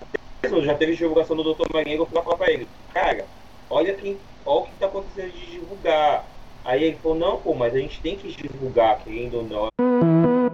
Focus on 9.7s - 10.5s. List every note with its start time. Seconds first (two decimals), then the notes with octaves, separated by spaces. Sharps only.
9.79 B3
10.01 E3
10.24 B3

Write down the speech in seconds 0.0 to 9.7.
já teve divulgação do Dr. Marinho, eu fui lá falar pra ele, cara, olha, quem, olha o que tá acontecendo de divulgar. Aí ele falou, não, pô, mas a gente tem que divulgar, querendo ou não.